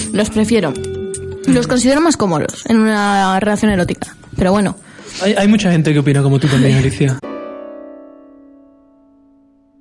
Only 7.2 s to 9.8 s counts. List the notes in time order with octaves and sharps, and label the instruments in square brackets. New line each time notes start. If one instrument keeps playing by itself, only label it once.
[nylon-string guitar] A3 C#4 D#4 F#4 B4 D5